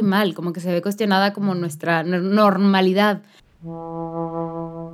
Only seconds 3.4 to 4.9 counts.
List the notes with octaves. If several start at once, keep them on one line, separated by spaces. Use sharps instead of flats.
E3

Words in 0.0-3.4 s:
mal? Como que se ve cuestionada como nuestra normalidad.